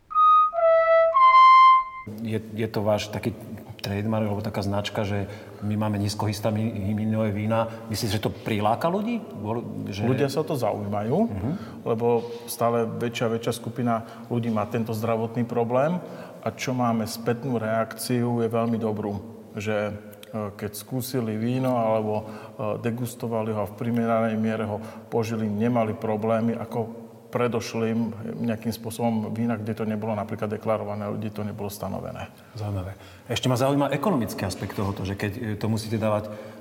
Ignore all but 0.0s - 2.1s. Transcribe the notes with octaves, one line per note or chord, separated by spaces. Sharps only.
D#6
E5
C6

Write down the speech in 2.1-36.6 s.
je, je to váš taký trademark, alebo taká značka, že my máme nízkohistaminové vína. Myslíš, že to priláka ľudí? Že... Ľudia sa o to zaujímajú, lebo stále väčšia a väčšia skupina ľudí má tento zdravotný problém a čo máme spätnú reakciu je veľmi dobrú, že e, keď skúsili víno alebo e, degustovali ho a v primeranej miere ho požili, nemali problémy ako predošlým nejakým spôsobom vína, kde to nebolo napríklad deklarované, kde to nebolo stanovené. Zaujímavé. Ešte ma zaujíma ekonomický aspekt tohoto, že keď e, to musíte dávať